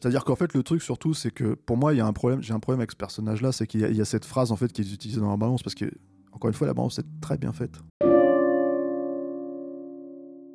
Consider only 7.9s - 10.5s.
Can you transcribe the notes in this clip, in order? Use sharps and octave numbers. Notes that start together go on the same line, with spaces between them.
C#4 F4 D5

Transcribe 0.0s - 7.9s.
C'est-à-dire qu'en fait, le truc surtout, c'est que pour moi, il y a un problème. J'ai un problème avec ce personnage-là, c'est qu'il y, y a cette phrase en fait qui est utilisée dans la balance parce que encore une fois, la balance est très bien faite.